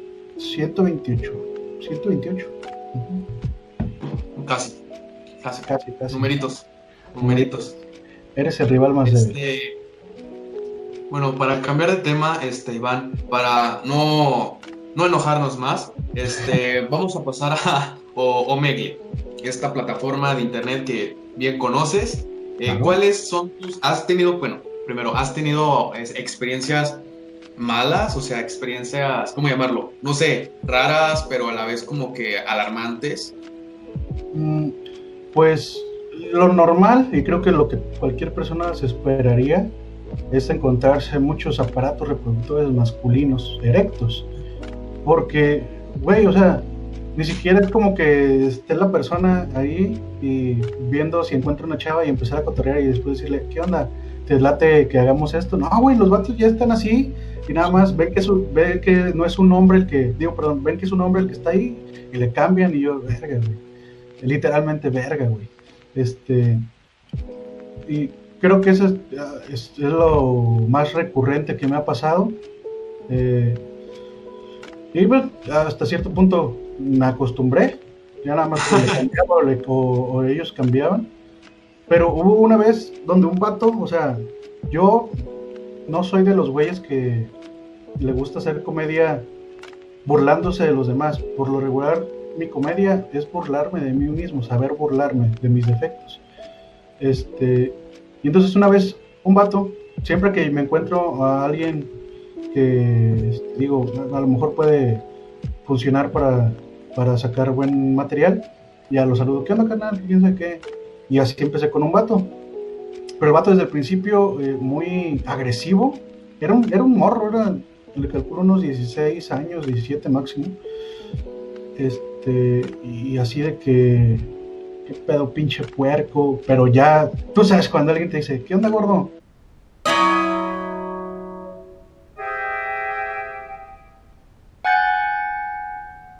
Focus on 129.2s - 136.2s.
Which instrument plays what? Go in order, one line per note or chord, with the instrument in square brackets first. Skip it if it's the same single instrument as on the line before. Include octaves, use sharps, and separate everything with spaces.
[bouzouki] F#3 G#3 E4 D#5
[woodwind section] G4 G#4 C5 D#5 E5 G5
[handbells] F#5 G#5 F#6 G6 A6 C#7